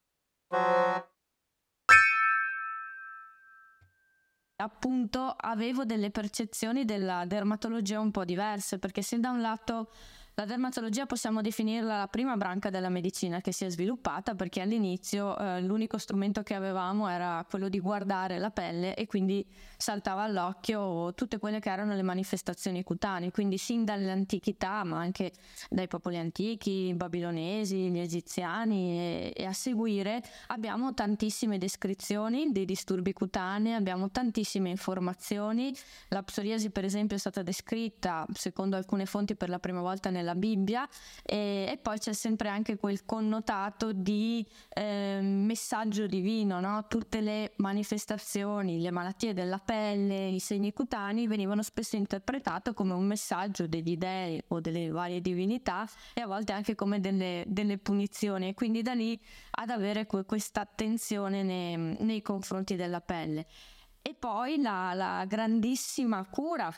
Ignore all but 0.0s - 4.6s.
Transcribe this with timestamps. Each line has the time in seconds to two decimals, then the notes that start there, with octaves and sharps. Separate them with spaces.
0.52 F3 F#3 F#4 C5
1.89 E6 G6 A6 C#7 D#7